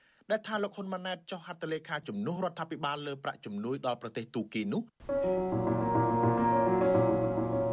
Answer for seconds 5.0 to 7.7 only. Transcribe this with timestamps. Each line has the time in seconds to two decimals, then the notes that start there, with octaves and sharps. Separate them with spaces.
5.09 C#4
5.24 F#3
5.37 F#3
5.52 A#2
5.67 A#2
5.81 A#3
5.95 A#2
6.09 A#3
6.23 A#2
6.37 A#3
6.53 C#4
6.67 F#3
6.81 C#4
6.95 A#2
7.09 A#2
7.24 C#4
7.38 A#2
7.53 C#4